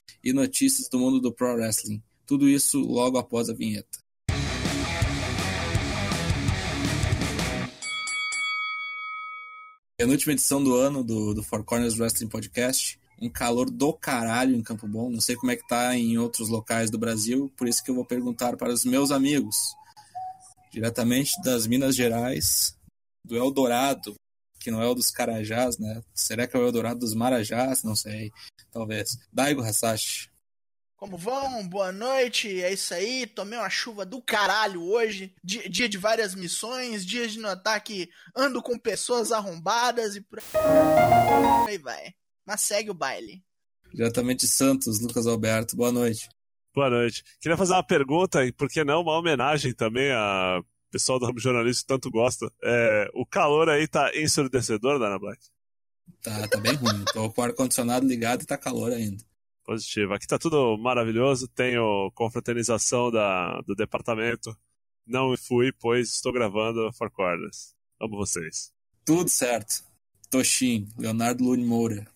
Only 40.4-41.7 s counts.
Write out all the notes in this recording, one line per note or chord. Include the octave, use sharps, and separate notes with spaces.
D#5
D#3 C#4
D#5
A#2 F5
F5
A#3 C#4 G#5
A#5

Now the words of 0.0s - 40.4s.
e notícias do mundo do Pro Wrestling. Tudo isso logo após a vinheta. Penúltima edição do ano do, do Four Corners Wrestling Podcast um calor do caralho em Campo Bom. Não sei como é que tá em outros locais do Brasil, por isso que eu vou perguntar para os meus amigos, diretamente das Minas Gerais, do Eldorado, que não é o dos Carajás, né? Será que é o Eldorado dos Marajás? Não sei, talvez. Daigo Hasashi. Como vão? Boa noite, é isso aí. Tomei uma chuva do caralho hoje. Dia, dia de várias missões, dia de notar que ando com pessoas arrombadas e por